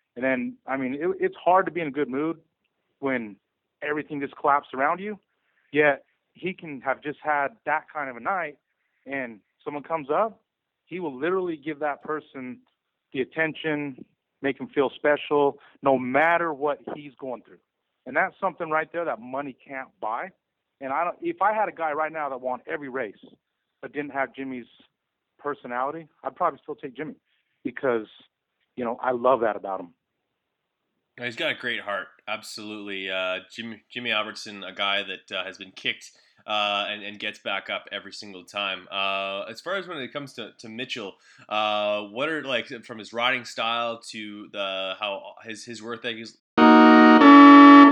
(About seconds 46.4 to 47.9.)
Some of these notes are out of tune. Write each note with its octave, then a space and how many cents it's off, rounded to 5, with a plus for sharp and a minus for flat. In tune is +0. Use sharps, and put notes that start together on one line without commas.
A#3 +0 D#4 +0 F#4 +0
C#4 +45 E4 +0 A4 +35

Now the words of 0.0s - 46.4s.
and then I mean, it, it's hard to be in a good mood when everything just collapsed around you. Yet he can have just had that kind of a night, and someone comes up, he will literally give that person the attention, make him feel special, no matter what he's going through. And that's something right there that money can't buy. And I don't. If I had a guy right now that won every race, but didn't have Jimmy's personality, I'd probably still take Jimmy because, you know, I love that about him. He's got a great heart, absolutely. Uh, Jimmy, Jimmy Albertson, a guy that uh, has been kicked uh, and, and, gets back up every single time. Uh, as far as when it comes to, to Mitchell, uh, what are like from his riding style to the how his his work ethic,